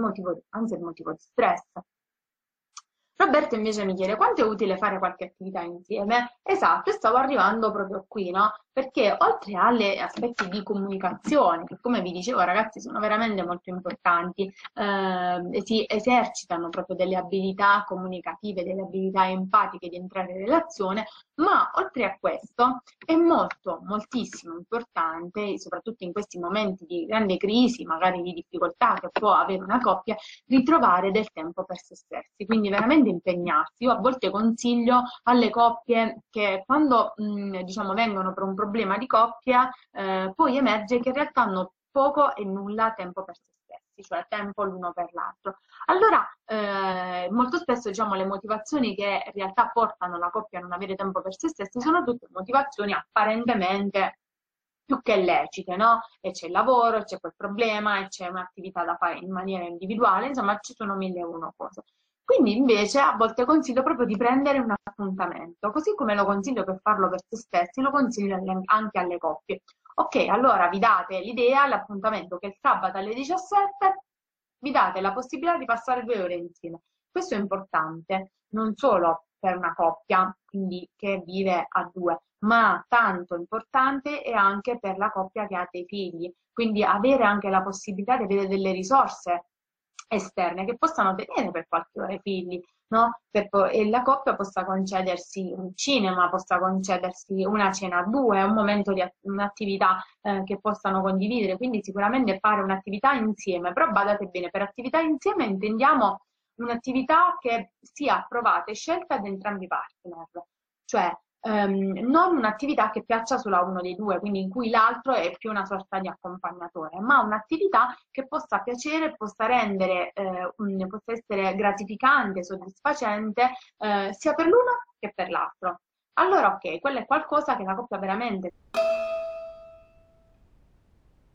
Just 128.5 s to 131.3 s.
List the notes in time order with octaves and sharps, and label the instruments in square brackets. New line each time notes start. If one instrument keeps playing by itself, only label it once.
[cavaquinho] E5 D#6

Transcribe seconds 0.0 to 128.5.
motivo, anzi il motivo di stress. Roberto invece mi chiede quanto è utile fare qualche attività insieme? Esatto, stavo arrivando proprio qui, no? Perché oltre agli aspetti di comunicazione, che come vi dicevo ragazzi sono veramente molto importanti, eh, si esercitano proprio delle abilità comunicative, delle abilità empatiche di entrare in relazione, ma oltre a questo è molto, moltissimo importante, soprattutto in questi momenti di grande crisi, magari di difficoltà che può avere una coppia, ritrovare del tempo per se stessi. Quindi veramente impegnarsi. Io a volte consiglio alle coppie che quando mh, diciamo vengono per un problema di coppia, eh, poi emerge che in realtà hanno poco e nulla tempo per se stessi, cioè tempo l'uno per l'altro. Allora, eh, molto spesso diciamo le motivazioni che in realtà portano la coppia a non avere tempo per se stessi sono tutte motivazioni apparentemente più che lecite, no? E c'è il lavoro, c'è quel problema, c'è un'attività da fare in maniera individuale, insomma ci sono mille e uno cose. Quindi invece a volte consiglio proprio di prendere un appuntamento, così come lo consiglio per farlo per se stessi, lo consiglio anche alle coppie. Ok, allora vi date l'idea, l'appuntamento che è il sabato alle 17, vi date la possibilità di passare due ore insieme. Questo è importante, non solo per una coppia, quindi che vive a due, ma tanto importante è anche per la coppia che ha dei figli. Quindi avere anche la possibilità di avere delle risorse esterne che possano tenere per qualche ora i figli, no? Per, e la coppia possa concedersi un cinema, possa concedersi una cena a due, un momento di un'attività eh, che possano condividere, quindi sicuramente fare un'attività insieme, però badate bene, per attività insieme intendiamo un'attività che sia approvata e scelta da entrambi i partner, cioè ehm, non un'attività che piaccia solo a uno dei due, quindi in cui l'altro è più una sorta di accompagnatore, ma un'attività che possa piacere, possa rendere, eh, un, possa essere gratificante, soddisfacente eh, sia per l'uno che per l'altro. Allora, ok, quello è qualcosa che la coppia veramente